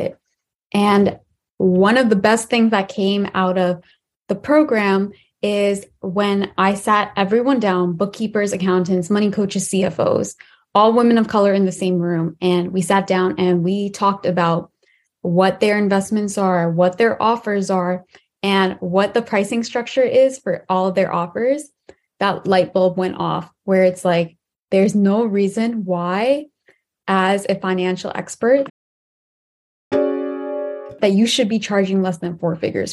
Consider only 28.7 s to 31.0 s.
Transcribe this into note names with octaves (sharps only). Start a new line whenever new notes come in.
C#4 F#4 G#4 D5